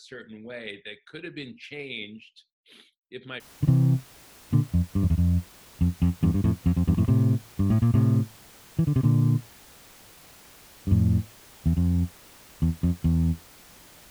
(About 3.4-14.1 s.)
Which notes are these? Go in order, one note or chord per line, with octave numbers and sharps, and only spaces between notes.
D3
C3 E3
A#2 D3
F2
G2
F2
E2
F2
F2
F2
E2 G2
G2
F2 A2
F2
F2
E2 G2
F2 A2
A2 C3
G2
A2
A#2
A2 C3
E3
D3
C3
A#2 D3
G2
F2 A2
E2
F2
E2
F2
E2